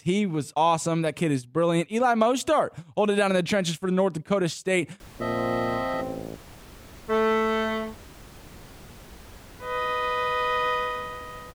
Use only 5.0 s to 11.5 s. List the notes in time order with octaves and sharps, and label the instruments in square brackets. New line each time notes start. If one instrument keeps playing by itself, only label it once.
[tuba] A#2 [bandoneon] F3 D#5 E5 [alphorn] C4
[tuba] A1
[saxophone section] A3
[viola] B4 D#5